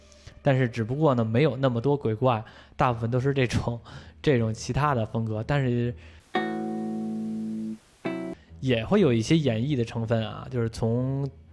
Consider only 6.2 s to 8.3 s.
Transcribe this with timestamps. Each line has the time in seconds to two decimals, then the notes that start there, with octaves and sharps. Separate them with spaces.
6.35 A2 E3 F#4
8.05 C3 F#3 E4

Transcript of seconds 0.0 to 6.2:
但是只不过呢，没有那么多鬼怪，大部分都是这种这种其他的风格，但是